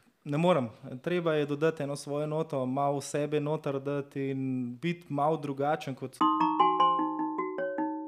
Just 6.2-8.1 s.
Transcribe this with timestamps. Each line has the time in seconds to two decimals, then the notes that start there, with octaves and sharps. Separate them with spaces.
6.21 D#4 C6 D#6
6.40 D#4 A#5 C#6
6.59 F#4 G#5 C6
6.79 C5 G#5 C6
6.99 D#4
7.19 D#4
7.38 F#4
7.58 C#5
7.78 D#4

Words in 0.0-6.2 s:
ne morem. Treba je dodati eno svojo noto, malo sebe noter dati in biti malo drugačen kot